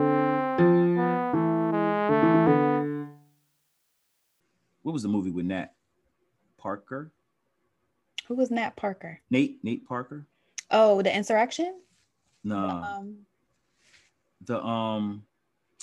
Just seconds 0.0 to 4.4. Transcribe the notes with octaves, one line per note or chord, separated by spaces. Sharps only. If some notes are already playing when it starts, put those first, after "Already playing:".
Already playing: D3 C4
F3
B3
E3 A3
G#3
D3 A3
E3
E3
D3 B3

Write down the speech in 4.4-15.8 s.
what was the movie with nat parker? Who was nat parker? Nate nate parker? Oh the insurrection? No. Nah. um the um